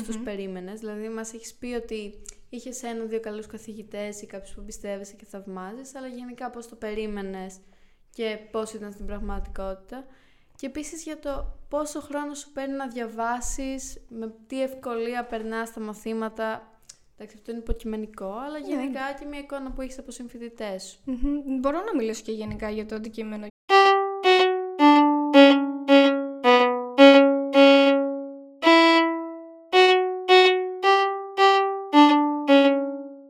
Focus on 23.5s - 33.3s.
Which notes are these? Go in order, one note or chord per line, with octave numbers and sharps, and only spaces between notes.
G4
F#4
D4
C#4
C#4
B3
C#4
C#4
E4
F#4
F#4
G4
G4
D4
C#4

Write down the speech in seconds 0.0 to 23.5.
mm-hmm. του περίμενες; Δηλαδή, μας έχεις πει ότι είχες ένα-δύο καλούς καθηγητές ή κάποιους που πιστεύεσαι και θαυμάζεις, αλλά γενικά πώς το περίμενες και πώς ήταν στην πραγματικότητα; Και επίσης για το πόσο χρόνο σου παίρνει να διαβάσεις, με τι ευκολία περνάς τα μαθήματα Εντάξει, αυτό είναι υποκειμενικό, αλλά ναι. γενικά και μια εικόνα που έχεις από συμφοιτητές σου. Μπορώ να μιλήσω και γενικά για το αντικείμενο